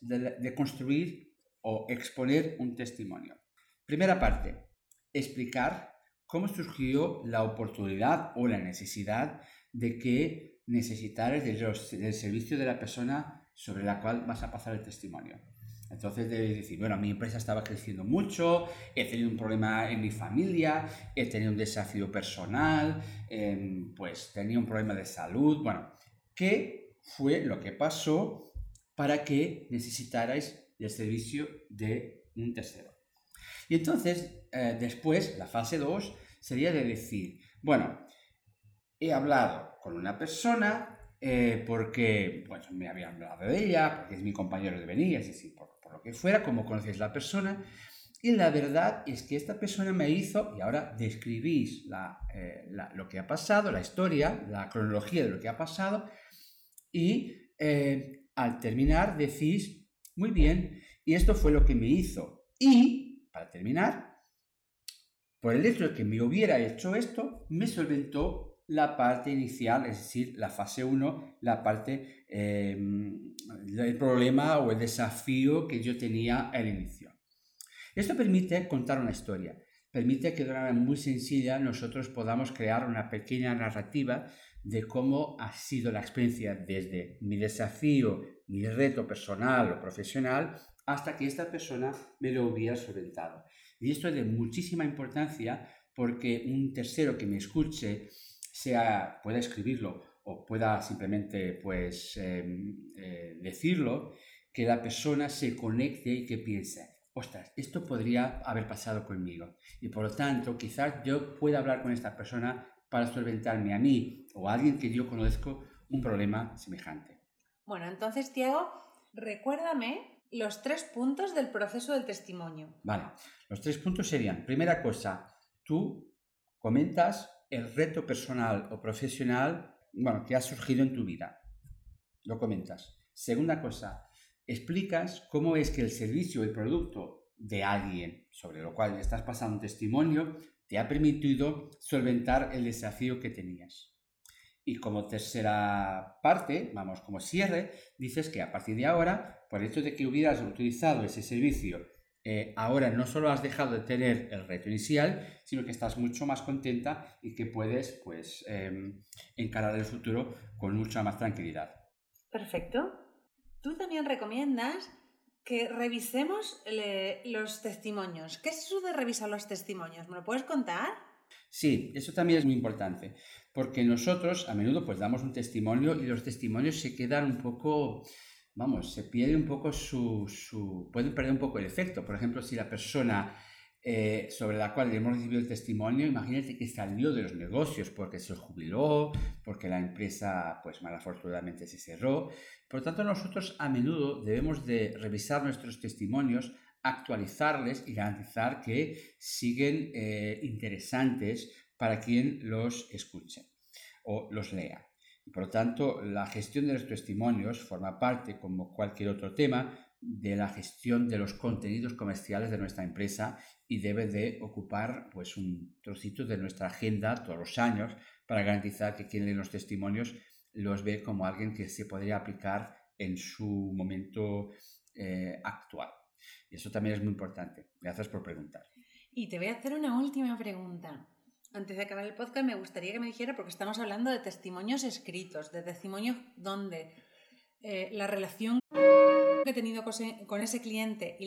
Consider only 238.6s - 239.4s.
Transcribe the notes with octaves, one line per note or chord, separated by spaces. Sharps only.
D#4 C#5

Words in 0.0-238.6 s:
de, de construir o exponer un testimonio. Primera parte, explicar cómo surgió la oportunidad o la necesidad de que necesitaras del, servicio de la persona sobre la cual vas a pasar el testimonio. Entonces debes decir, bueno, mi empresa estaba creciendo mucho, he tenido un problema en mi familia, he tenido un desafío personal, em, pues tenía un problema de salud. Bueno, ¿qué fue lo que pasó para que necesitarais el servicio de un tercero? Y entonces, eh, después, la fase 2, sería de decir, bueno, he hablado con una persona eh, porque pues, me había hablado de ella, porque es mi compañero de venir, es decir, por, por lo que fuera, como conoces la persona, y la verdad es que esta persona me hizo, y ahora describís eh, lo que ha pasado, la historia, la cronología de lo que ha pasado, y al terminar decís, muy bien, y esto fue lo que me hizo. Y, para terminar, por el hecho de que me hubiera hecho esto, me solventó la parte inicial, es decir, la fase 1, la parte, eh, el problema o el desafío que yo tenía al inicio. Esto permite contar una historia, permite que de una manera muy sencilla nosotros podamos crear una pequeña narrativa de cómo ha sido la experiencia desde mi desafío, mi reto personal o profesional, hasta que esta persona me lo hubiera solventado. Y esto es de muchísima importancia porque un tercero que me escuche sea, pueda escribirlo o pueda simplemente pues em, eh, decirlo, que la persona se conecte y que piense, ostras, esto podría haber pasado conmigo. Y por lo tanto, quizás yo pueda hablar con esta persona para solventarme a mí o a alguien que yo conozco un problema semejante. Bueno, entonces, Tiago, recuérdame los tres puntos del proceso del testimonio. Vale, los tres puntos serían, primera cosa, tú comentas el reto personal o profesional, bueno, que ha surgido en tu vida. Lo comentas. Segunda cosa, explicas cómo es que el servicio o el producto de alguien sobre lo cual estás pasando un testimonio te ha permitido solventar el desafío que tenías. Y como tercera parte, vamos, como cierre, dices que a partir de ahora, por el hecho de que hubieras utilizado ese servicio, eh, ahora no solo has dejado de tener el reto inicial, sino que estás mucho más contenta y que puedes, pues, em, encarar el futuro con mucha más tranquilidad. Perfecto. Tú también recomiendas que revisemos los testimonios. ¿Qué es eso de revisar los testimonios? ¿Me lo puedes contar? Sí, eso también es muy importante, porque nosotros a menudo pues damos un testimonio y los testimonios se quedan un poco, vamos, se pierde un poco su, su pueden perder un poco el efecto. Por ejemplo, si la persona eh, sobre la cual hemos recibido el testimonio, imagínate que salió de los negocios porque se jubiló, porque la empresa, pues malafortunadamente se cerró. Por lo tanto, nosotros a menudo debemos de revisar nuestros testimonios, actualizarles y garantizar que siguen eh, interesantes para quien los escuche o los lea. por lo tanto, la gestión de los testimonios forma parte, como cualquier otro tema, de la gestión de los contenidos comerciales de nuestra empresa y debe de ocupar pues un trocito de nuestra agenda todos los años para garantizar que quien lee los testimonios los ve como alguien que se podría aplicar en su momento eh, actual. Y eso también es muy importante. Gracias por preguntar. Y te voy a hacer una última pregunta. Antes de acabar el podcast me gustaría que me dijera, porque estamos hablando de testimonios escritos, de testimonios donde eh, la relación